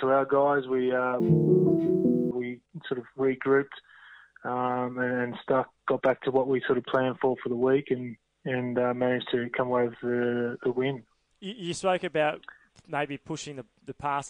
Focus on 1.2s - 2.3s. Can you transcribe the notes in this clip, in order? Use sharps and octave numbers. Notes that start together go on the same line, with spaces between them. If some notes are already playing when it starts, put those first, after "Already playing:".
Already playing: F3 A3
D#3
F#3
E4
F#3
B3